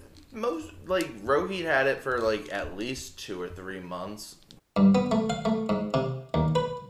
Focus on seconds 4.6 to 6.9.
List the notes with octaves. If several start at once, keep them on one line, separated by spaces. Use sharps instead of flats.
G2
B3
A3
F5
A3
G#2
C3
D#2
B4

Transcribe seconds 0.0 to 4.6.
Most like Rohit had it for like at least two or three months.